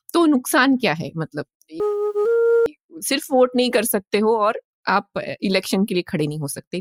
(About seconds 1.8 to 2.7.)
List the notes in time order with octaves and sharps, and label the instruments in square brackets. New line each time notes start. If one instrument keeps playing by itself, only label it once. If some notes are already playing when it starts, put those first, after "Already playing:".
Already playing: [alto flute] G#4
G#4
A#4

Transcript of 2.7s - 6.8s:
सिर्फ़ वोट नहीं कर सकते हो और आप इलेक्शन के लिए खड़े नहीं हो सकते।